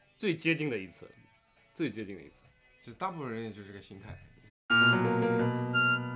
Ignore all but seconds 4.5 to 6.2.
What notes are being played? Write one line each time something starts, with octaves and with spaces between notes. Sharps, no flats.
A#2 F6
B2
F#3
A#3
A#3
B2
F6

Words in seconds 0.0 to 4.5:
最接近的一次，最接近的一次。就大部分人也就这个心态，